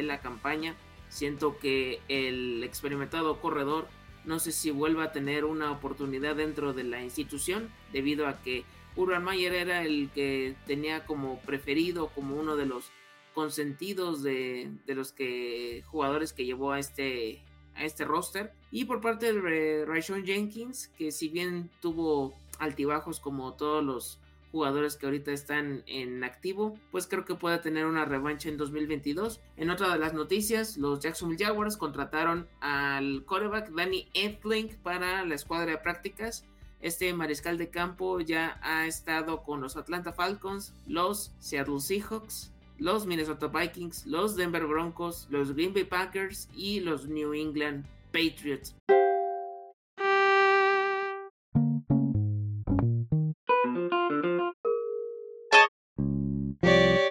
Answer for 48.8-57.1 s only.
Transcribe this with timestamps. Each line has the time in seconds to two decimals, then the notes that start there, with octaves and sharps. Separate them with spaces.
48.89 G4 C5 F5
50.01 G4
51.55 D3 A#3
51.90 C#3 A3 A#3 C#4
52.14 G#2
52.67 F1 G2 C#4
52.82 A#2
53.12 D#3
53.49 B4
53.64 B2
53.75 F3
53.92 F4
54.10 D3
54.24 F3
54.39 F4
54.65 G#4 A#4
55.52 G#4 C#5 D#5 A5
55.98 C#2
56.63 C2 F3 G4 C#5 D5